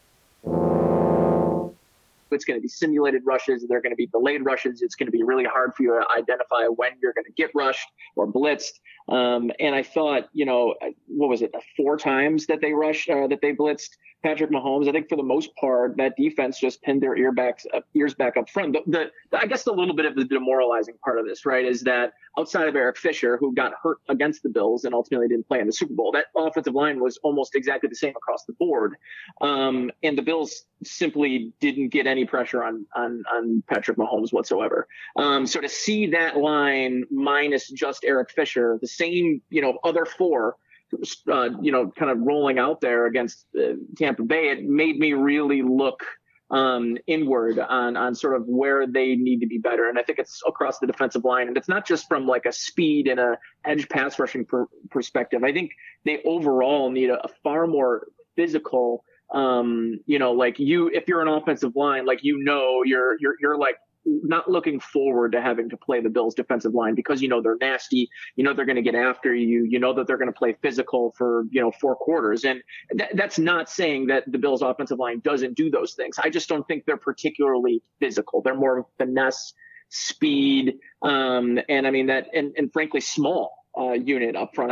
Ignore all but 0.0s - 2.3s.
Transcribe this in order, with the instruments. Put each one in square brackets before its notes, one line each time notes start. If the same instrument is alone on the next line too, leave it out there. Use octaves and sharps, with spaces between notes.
[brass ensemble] E2 A2 F3 G3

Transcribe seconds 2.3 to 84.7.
it's going to be simulated rushes. They're going to be delayed rushes. It's going to be really hard for you to identify when you're going to get rushed or blitzed. Um, and I thought, you know, what was it, four times that they rushed, uh, that they blitzed Patrick Mahomes. I think for the most part, that defense just pinned their ear backs, uh, ears back up front. The, the, I guess the little bit of the demoralizing part of this, right, is that outside of Eric Fisher, who got hurt against the Bills and ultimately didn't play in the Super Bowl, that offensive line was almost exactly the same across the board. Um, and the Bills simply didn't get any pressure on, on, on Patrick Mahomes whatsoever. Um, so to see that line minus just Eric Fisher, the same, you know, other four, uh, you know, kind of rolling out there against uh, Tampa Bay, it made me really look um, inward on on sort of where they need to be better. And I think it's across the defensive line, and it's not just from like a speed and a edge pass rushing per- perspective. I think they overall need a, a far more physical. Um, you know, like you, if you're an offensive line, like you know, you're you're you're like not looking forward to having to play the Bills defensive line because you know they're nasty, you know they're going to get after you, you know that they're going to play physical for you know four quarters, and th- that's not saying that the Bills offensive line doesn't do those things. I just don't think they're particularly physical. They're more finesse, speed, um, and I mean that, and, and frankly small uh, unit up front.